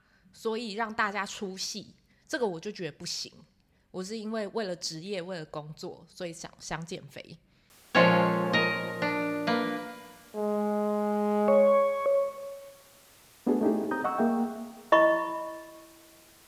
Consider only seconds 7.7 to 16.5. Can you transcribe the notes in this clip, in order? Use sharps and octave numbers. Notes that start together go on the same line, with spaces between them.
A#2 F3 G#3 C#4 A4 C#5
A#4 D#5
D4
A#3 B4
G#3
C#5
A3 B3 D4 F#4 G#4 A4
A3 C#4 D#4 E4 G4 G#4
C4 A#5 D#6 G6
D#5 F#5 C#6 E6
A#3 G#4 E5 G5
E4 D#5 B5 C#6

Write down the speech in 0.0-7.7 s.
所以让大家出戏，这个我就觉得不行。我是因为为了职业，为了工作，所以想想减肥。